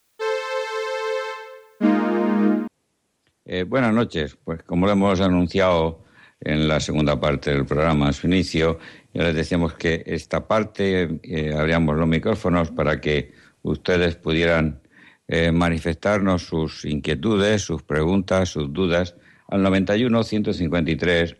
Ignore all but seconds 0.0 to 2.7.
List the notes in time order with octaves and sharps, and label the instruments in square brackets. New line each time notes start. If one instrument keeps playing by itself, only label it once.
[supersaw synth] A4 C5
G#3 A#3 D#4 F4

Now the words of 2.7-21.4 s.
Eh, buenas noches. Pues como lo hemos anunciado en la segunda parte del programa a su inicio, ya les decíamos que esta parte eh, abríamos los micrófonos para que ustedes pudieran eh, manifestarnos sus inquietudes, sus preguntas, sus dudas al 91 153